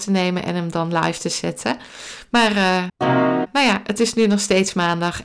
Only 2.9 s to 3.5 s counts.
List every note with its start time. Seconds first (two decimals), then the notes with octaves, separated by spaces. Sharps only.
3.01 C3 F3 A#3 C4 D#4 F#4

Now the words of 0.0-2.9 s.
te nemen en hem dan live te zetten. Maar uh,